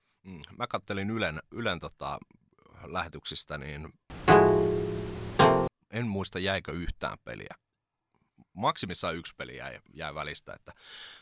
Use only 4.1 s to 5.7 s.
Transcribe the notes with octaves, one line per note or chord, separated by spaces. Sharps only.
A2 F3 G#3 E4 F#4
C3 F3 A3 A#3 C4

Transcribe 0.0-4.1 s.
Mm, mä kattelin Ylen, Ylen tota, lähetyksistä, niin